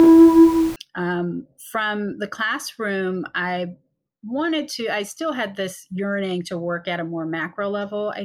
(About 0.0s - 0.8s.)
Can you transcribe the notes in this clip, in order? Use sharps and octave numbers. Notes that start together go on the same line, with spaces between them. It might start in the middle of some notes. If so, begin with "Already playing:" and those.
Already playing: E4